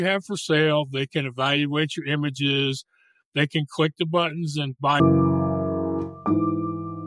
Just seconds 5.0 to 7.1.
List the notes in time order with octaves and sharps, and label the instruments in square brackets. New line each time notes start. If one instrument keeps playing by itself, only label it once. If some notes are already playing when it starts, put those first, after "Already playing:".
Already playing: [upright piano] F#2 C#3 E3 D6
G#2 E3 D6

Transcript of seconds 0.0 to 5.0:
have for sale. They can evaluate your images. They can click the buttons and buy